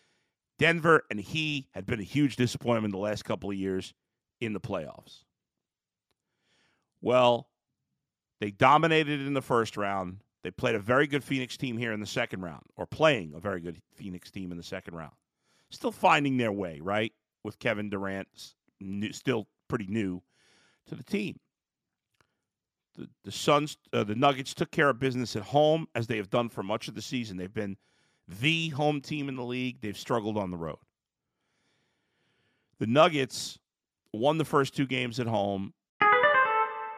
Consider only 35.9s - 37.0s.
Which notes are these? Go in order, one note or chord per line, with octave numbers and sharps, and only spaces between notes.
G#4
B4
D5
C5
A4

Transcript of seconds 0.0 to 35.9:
Denver and he had been a huge disappointment the last couple of years in the playoffs. Well, they dominated in the first round. They played a very good Phoenix team here in the second round, or playing a very good Phoenix team in the second round. Still finding their way, right? With Kevin Durant still pretty new to the team the, the Suns, uh, the Nuggets took care of business at home as they have done for much of the season. They've been the home team in the league. They've struggled on the road. The Nuggets won the first two games at home,